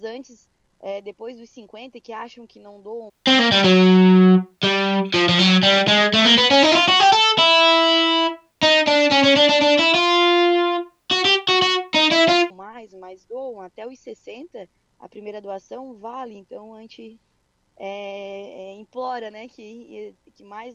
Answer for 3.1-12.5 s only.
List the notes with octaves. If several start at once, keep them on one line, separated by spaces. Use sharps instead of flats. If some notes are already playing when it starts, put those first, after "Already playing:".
C4
A#3
G3
F#3
G3
F3
F3
F#3
G3
G#3
A3
A#3
B3
C#4
D#4
E4
F4
F#4
G4
A4
E4
D#4
D4
C#4
C#4
D4
D4
D4
E4
F4
F#4
G4
F#4
F#4
D#4
E4
F4